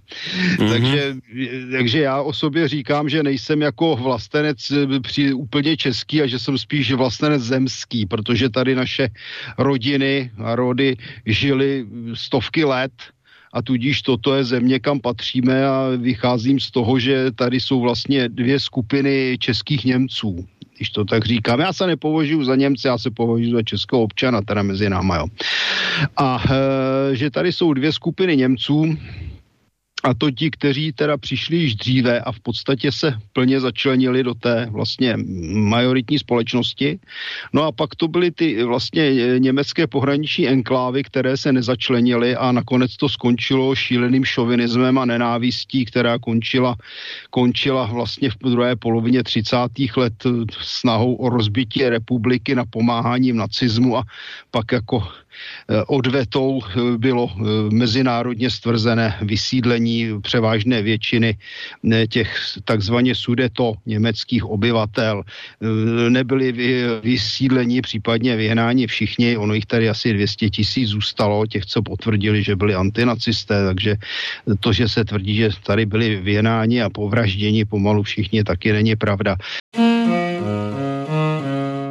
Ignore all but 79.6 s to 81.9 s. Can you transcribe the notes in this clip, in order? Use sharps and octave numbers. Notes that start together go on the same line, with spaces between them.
A#3
F3
G#2
C#3
D#3
C#3